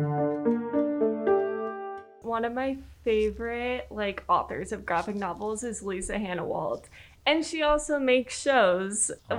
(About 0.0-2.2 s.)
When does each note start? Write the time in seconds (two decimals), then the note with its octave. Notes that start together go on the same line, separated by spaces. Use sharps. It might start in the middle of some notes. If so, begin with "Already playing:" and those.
Already playing: D3
0.18 D4
0.45 A#3
0.73 D4
1.01 A3
1.27 G4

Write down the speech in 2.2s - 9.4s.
One of my favorite like authors of graphic novels is lisa hanawalt and she also makes shows oh.